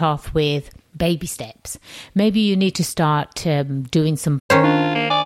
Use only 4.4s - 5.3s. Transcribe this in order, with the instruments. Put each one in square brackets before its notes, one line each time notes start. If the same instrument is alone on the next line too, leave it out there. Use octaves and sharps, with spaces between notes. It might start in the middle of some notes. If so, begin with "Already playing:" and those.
[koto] D#3 C#4 C5 [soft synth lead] C#5
[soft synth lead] D4 [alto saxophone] F4
[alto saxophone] A#3
[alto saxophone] D5 [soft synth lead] G#5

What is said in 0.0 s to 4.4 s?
off with baby steps. Maybe you need to start um, doing some